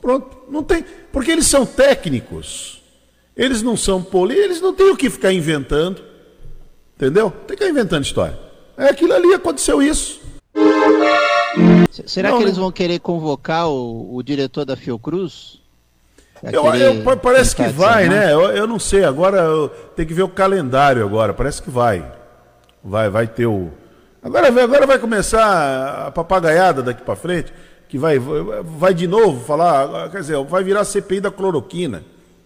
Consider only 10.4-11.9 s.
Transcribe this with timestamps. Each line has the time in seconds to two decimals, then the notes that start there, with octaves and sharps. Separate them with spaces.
10.54 D#4 G#4 A4 C5
10.95 D5 F5 C#6 E6 F6 A#6
11.51 F3 A3 D#4 F4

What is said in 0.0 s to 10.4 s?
Pronto, não tem. Porque eles são técnicos. Eles não são políticos, eles não têm o que ficar inventando. Entendeu? Tem que ficar inventando história. É aquilo ali, aconteceu isso.